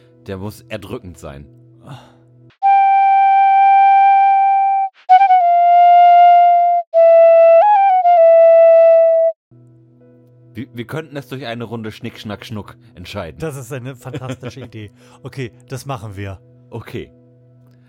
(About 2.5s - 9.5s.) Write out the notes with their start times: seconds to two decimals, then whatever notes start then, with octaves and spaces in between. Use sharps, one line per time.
2.63 G5
5.10 F#5
5.19 G5
5.29 F#5
5.41 F5
6.94 E5
7.62 G#5
7.76 G5
7.90 F#5
8.03 F5
8.17 E5